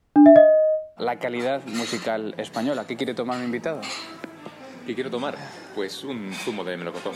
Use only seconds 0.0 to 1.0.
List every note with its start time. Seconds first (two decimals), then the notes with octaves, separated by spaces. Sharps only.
0.16 D4
0.26 E5
0.36 D#5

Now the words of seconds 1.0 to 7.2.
la calidad musical española. ¿Qué quiere tomar mi invitado? ¿Qué quiero tomar? Pues un zumo de melocotón,